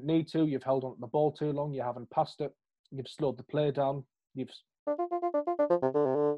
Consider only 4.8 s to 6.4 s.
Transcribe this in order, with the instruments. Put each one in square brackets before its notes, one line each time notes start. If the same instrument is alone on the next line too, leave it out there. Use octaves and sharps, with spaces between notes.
[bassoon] D4
F4
F4
F4
D4
F4
D4
F3
C3
D3
C3
D3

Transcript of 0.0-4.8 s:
need to. You've held on to the ball too long. You haven't passed it. You've slowed the play down. You've